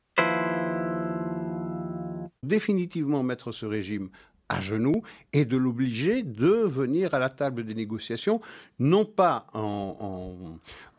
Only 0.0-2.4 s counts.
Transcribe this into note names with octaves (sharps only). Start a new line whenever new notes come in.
D#2 F3 E4 B4 C5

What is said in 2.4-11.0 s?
définitivement mettre ce régime à genoux et de l'obliger de venir à la table des négociations, non pas en,